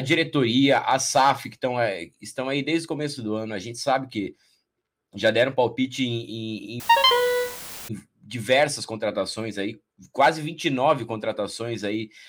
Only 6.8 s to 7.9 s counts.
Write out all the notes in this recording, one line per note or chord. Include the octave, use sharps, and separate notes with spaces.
A#5
C#5
C6
B4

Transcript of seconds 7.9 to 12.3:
em diversas contratações aí, quase 29 contratações aí,